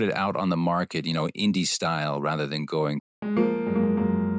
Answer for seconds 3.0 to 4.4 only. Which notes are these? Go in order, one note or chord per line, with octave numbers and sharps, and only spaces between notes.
G#3
F3 A#3
F#2 G#3
A#3
G#3
F#2 A#3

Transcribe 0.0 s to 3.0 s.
it out on the market, you know, indie style rather than going